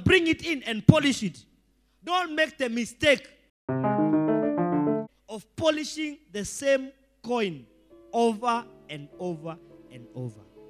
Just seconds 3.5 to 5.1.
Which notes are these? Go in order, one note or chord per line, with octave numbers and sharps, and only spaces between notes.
C3
G#3
D#3
D#3
A3
D4
F3
D3
A3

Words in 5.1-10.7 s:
of polishing the same coin over and over and over.